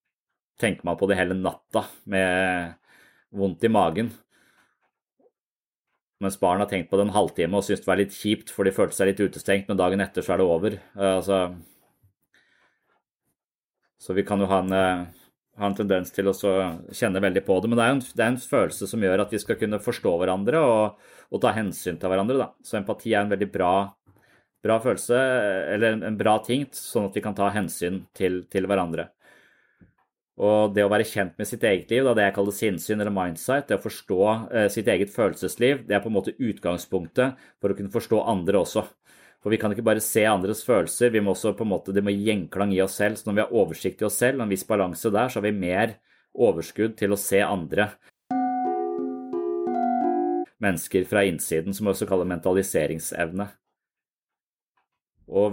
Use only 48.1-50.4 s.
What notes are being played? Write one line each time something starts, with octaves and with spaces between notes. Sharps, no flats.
C4 F#5
F4 G#4
C4
F4 G#4
B3 F#5
F5
F#5
D4 F4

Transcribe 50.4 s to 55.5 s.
mennesker fra innsiden, som vi også kaller mentaliseringsevne. Og